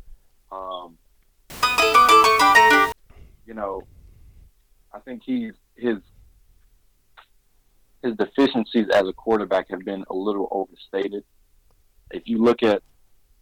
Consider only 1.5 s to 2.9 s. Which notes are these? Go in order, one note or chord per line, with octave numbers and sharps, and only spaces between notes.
B3 D#6
E4 A4 D#6
B3 D6
E4 A4 D6
A3 C#6
D4 G4 B5
A3 A#5
D4 G4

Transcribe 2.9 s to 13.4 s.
you know, I think he's his his deficiencies as a quarterback have been a little overstated. If you look at